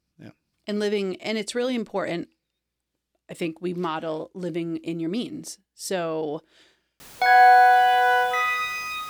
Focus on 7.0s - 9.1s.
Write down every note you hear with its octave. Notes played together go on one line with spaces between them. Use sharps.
B4 F#5 G#6
D#6 B6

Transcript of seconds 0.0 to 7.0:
yeah, and living and it's really important i think we model living in your means so